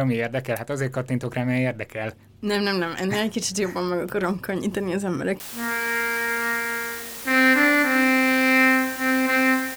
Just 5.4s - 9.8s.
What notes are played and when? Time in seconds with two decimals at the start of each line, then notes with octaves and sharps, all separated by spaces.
5.54 A#3
7.26 C4
7.55 D4
7.84 C4
8.98 C4
9.27 C4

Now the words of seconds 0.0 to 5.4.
ami érdekel? Hát azért kattintok rá, mert érdekel. Nem, nem, nem. Ennél egy kicsit jobban meg akarom könnyíteni az emberek